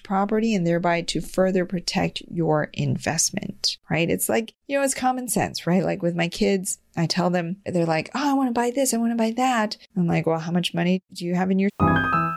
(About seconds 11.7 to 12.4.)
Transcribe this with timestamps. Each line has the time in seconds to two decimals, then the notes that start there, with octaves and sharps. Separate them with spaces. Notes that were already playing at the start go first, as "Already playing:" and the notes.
11.80 G#1 G2 E3 D#6
11.88 G#6
11.96 G6
12.04 D#6
12.13 E3 E6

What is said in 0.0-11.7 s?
property and thereby to further protect your investment, right? It's like, you know, it's common sense, right? Like with my kids, I tell them, they're like, Oh, I want to buy this. I want to buy that. I'm like, well, how much money do you have in your